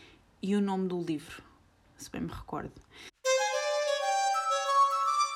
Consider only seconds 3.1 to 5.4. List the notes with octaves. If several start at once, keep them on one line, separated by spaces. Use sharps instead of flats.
C5
G#5
D5
C#5
G5
E6
C#5
C#6
E6
D6